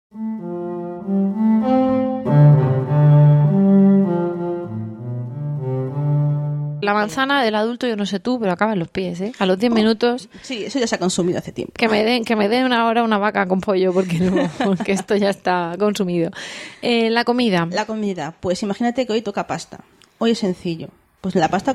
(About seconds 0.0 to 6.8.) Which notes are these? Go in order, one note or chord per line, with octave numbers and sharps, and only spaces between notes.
A3
F3
G3
A3
C4
D3
C3
D3
G3
F3
F3
A2
B2
D3
C3
D3